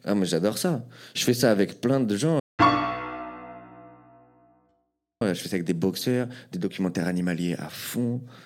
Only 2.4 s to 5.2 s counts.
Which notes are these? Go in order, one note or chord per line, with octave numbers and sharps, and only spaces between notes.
B1 D4 F5 C#6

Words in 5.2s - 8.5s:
euh, Je fais ça avec des boxeurs, des documentaires animaliers à fond.